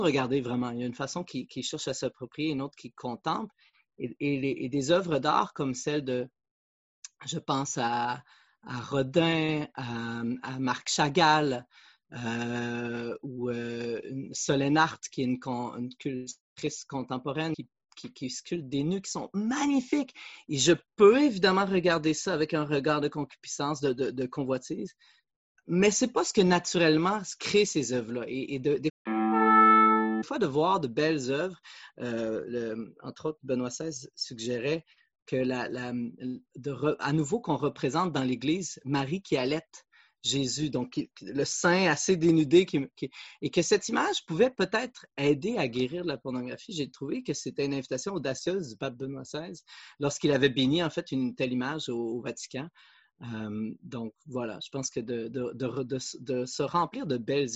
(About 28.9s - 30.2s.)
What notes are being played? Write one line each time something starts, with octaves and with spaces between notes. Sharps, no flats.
A2
A4